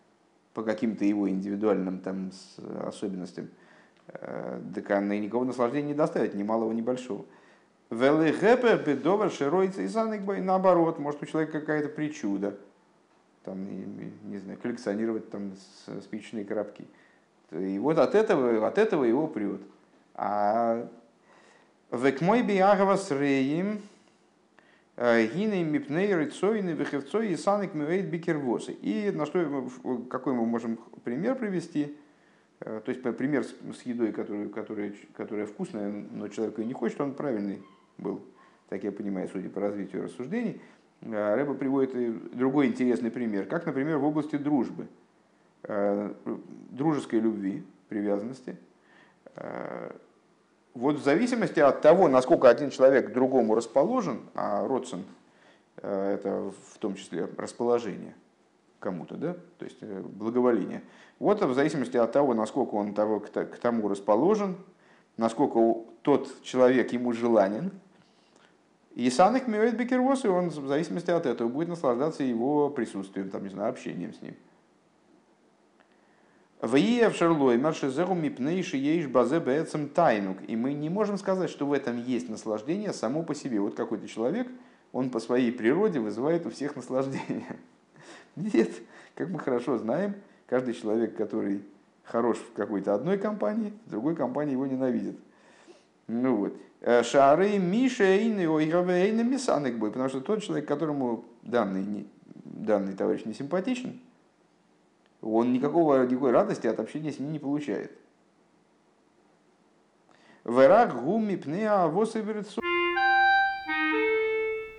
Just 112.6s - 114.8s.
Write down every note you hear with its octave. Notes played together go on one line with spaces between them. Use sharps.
F4
G5
D#4
A4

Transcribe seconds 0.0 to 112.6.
по каким-то его индивидуальным там особенностям, э, так она никакого наслаждения не доставит, ни малого, ни большого. Велихепер бедовар широйца и саныкбай, наоборот, может у человека какая-то причуда, там, не знаю, коллекционировать там спичные коробки. И вот от этого, от этого его прет. А Век мой биагава с реем, э, гины мипней рыцойны вехевцой и саник мивейт бикервосы. И на что, какой мы можем пример привести? Э, то есть пример с едой, которая, которая, которая вкусная, но человек ее не хочет, он правильный был. так я понимаю, судя по развитию рассуждений, Рэба приводит другой интересный пример, как, например, в области дружбы, дружеской любви, привязанности. Вот в зависимости от того, насколько один человек к другому расположен, а родствен это в том числе расположение кому-то, да, то есть благоволение. Вот в зависимости от того, насколько он того, к тому расположен, насколько тот человек ему желанен, и саных миоид бекервос, и он в зависимости от этого будет наслаждаться его присутствием, там, не знаю, общением с ним. В шерлой маршизеру мипнейши ейш базе бэцем тайнук. И мы не можем сказать, что в этом есть наслаждение само по себе. Вот какой-то человек, он по своей природе вызывает у всех наслаждение. Нет, как мы хорошо знаем, каждый человек, который хорош в какой-то одной компании, в другой компании его ненавидит. Ну вот. Э, шары Миша Эйны Мисанек бой, потому что тот человек, которому данный, данный товарищ не симпатичен, он никакого, никакой радости от общения с ним не получает. Верак гуми пнеа